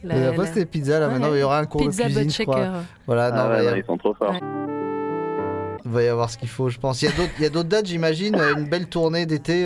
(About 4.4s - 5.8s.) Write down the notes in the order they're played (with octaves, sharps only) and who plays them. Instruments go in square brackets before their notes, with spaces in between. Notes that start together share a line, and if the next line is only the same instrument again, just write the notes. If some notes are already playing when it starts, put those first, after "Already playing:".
Already playing: [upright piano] A2 D3 [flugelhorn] G4
[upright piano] D4
[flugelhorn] A4
[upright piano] G3
E3
G2